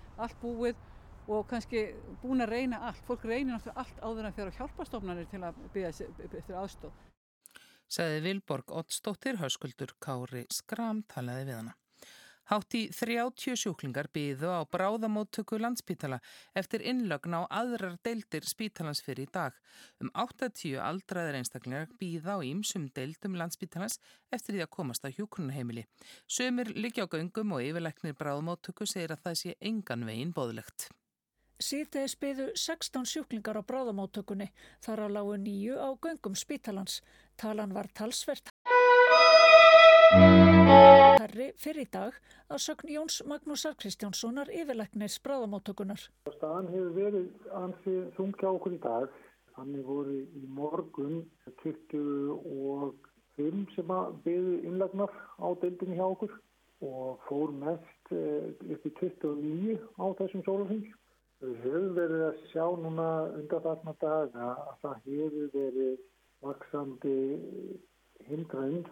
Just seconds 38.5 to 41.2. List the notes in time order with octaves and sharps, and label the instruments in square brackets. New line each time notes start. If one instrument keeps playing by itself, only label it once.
[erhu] B4
[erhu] E5 [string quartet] D#6
[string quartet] F#2 E4
[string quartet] C#4 [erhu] A4